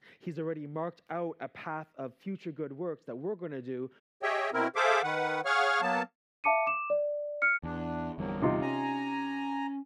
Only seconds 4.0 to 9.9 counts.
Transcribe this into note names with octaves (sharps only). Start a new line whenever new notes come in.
G4 G#4 C#5 D#5 E5 G5
B2 C4 E4 A#4
G#4 A4 C5 E5 F5 D6
D#3 B4 F#5
G#4 C#5 F5 F#5 C#6 F6
F#3 A#3 B3 A5
E5 F5 A5 D6 C#7 D#7
D6 E7
D5
F6 C#7
E2 D4
G1 E2 G2 F3 F#3 A#3
C3 D#4 F4
C#4 G#5 A#5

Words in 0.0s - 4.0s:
He's already marked out a path of future good works that we're going to do